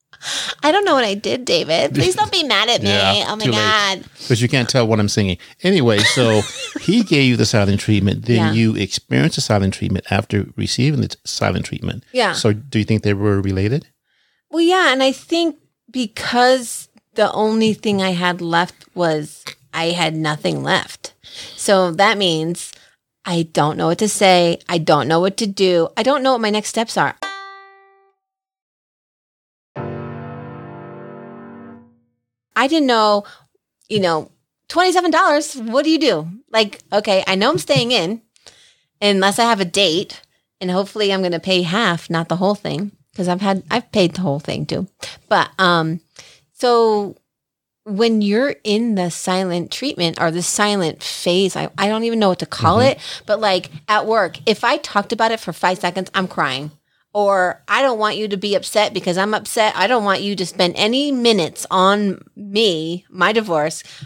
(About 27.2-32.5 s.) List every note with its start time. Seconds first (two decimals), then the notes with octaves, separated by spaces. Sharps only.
27.22 G4
29.76 G2 A#2 D3 G3 D4